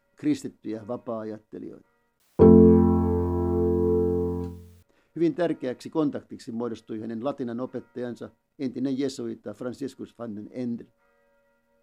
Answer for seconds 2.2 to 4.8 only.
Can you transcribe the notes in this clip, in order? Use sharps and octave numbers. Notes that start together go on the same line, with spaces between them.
F2 A3